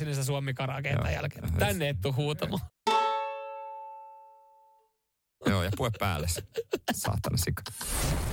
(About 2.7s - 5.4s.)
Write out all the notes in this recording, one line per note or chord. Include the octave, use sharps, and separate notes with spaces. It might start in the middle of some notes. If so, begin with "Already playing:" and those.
A4 C#5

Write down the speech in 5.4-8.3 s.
Joo, ja pue päälle. Saatana sika.